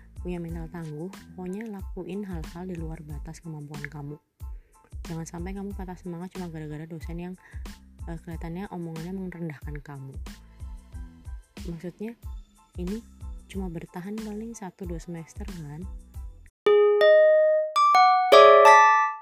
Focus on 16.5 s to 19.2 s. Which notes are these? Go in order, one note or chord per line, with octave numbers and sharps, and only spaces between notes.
G#4
D#5
D6
F#5
G#4 C#5 D5 E5 D6
A5 D6 A6 B6